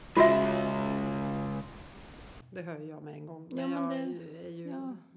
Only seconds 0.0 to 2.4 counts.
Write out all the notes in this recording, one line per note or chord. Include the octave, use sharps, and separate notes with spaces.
C#3 G#3 F4 F#4 E5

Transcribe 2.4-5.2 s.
Det hör jag med en gång. Ja, Men, men jag det- är ju ja.